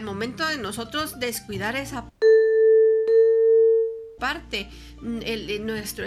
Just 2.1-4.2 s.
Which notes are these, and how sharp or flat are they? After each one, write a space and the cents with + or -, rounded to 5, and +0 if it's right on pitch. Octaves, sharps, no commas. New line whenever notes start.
A4 +10
A4 +40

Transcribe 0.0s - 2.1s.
momento de nosotros descuidar esa